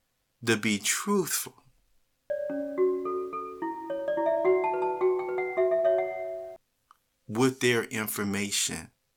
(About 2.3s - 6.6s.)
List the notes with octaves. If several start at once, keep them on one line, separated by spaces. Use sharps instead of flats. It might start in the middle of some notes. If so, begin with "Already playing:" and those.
Already playing: C#5 D5
C#4
F#4
A4
A4
E4
C#5
D5
E4
E5
F#4 F#5
A5
B4
A5
F#4 G5
G5
B4
F#5
F#4 E5
E5
C#5 E5
F#5